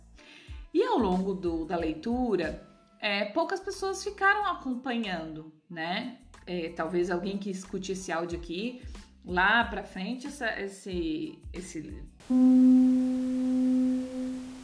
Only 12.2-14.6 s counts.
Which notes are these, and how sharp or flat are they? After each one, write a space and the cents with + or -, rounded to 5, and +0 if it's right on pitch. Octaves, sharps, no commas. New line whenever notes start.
C4 -40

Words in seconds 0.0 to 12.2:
E ao longo do, da leitura, é, poucas pessoas ficaram acompanhando, né? É, talvez alguém que escute esse áudio aqui, lá pra frente, essa esse, esse,